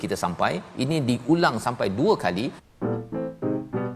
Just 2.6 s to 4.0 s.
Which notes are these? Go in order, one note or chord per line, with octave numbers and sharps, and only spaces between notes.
A#2 G3 B3 E4 A4
E3 A3 C4
C3 D#3 G#3 C4 D#4
B2 G3 B3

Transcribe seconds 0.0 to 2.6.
kita sampai ini diulang sampai dua kali.